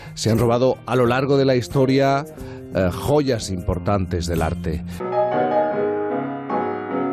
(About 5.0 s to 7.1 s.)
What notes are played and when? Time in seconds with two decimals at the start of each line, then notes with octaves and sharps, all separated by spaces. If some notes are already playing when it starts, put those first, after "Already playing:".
Already playing: B2 F#3 B3
5.12 D#5 G#5
5.31 D#2 D#3 B3 C#5 F#5
5.51 D#5 G#5
5.71 G#2 D#3 G#3 B3
6.10 C#2 C#3 B3
6.49 G#2 F#3 B3 G#5 C#6
6.89 C#3 F#3 B3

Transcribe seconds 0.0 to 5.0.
Se han robado a lo largo de la historia eh, joyas importantes del arte,